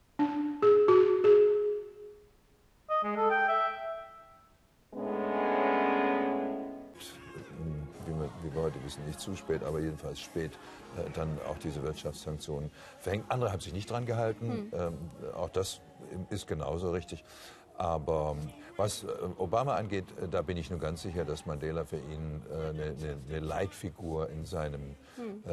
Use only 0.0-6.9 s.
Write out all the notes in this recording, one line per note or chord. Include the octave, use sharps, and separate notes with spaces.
D4
G#4
F#4
G#4
D#5
G#3
A4
G5
E5
A2 G#3 B3 C#4 D4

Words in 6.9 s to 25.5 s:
äh, wie wir, wie wir, heute wissen, nicht zu spät, aber jedenfalls spät, äh, dann auch diese Wirtschaftssanktionen verhängt. Andere haben sich nicht dran gehalten. Hm. Ähm, auch das ist genauso richtig. Aber ähm, was äh, Obama angeht, äh, da bin ich nur ganz sicher, dass Mandela für ihn äh, eine, eine Leitfigur in seinem hm.